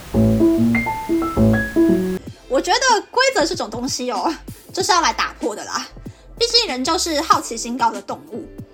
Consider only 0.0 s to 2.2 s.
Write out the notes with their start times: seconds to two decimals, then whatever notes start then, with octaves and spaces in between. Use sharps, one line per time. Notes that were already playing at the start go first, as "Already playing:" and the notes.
0.14 A1
0.40 E4
0.57 A#2
0.75 C7
0.86 A5
1.09 E4
1.22 E6
1.37 A1
1.53 G#6
1.76 E4
1.89 F#3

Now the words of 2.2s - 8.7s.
我觉得规则这种东西哦，就是要来打破的啦。毕竟人就是好奇心高的动物。